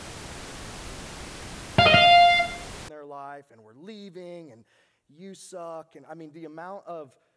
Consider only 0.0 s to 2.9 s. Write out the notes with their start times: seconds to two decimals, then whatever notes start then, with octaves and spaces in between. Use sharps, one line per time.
1.79 F5
1.87 D#5
1.94 F5